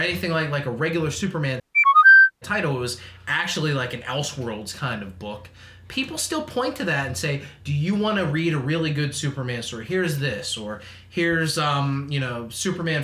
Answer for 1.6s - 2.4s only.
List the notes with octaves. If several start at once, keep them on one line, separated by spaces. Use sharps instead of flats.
D7
C#6
D#6
G6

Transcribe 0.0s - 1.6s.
anything like like a regular Superman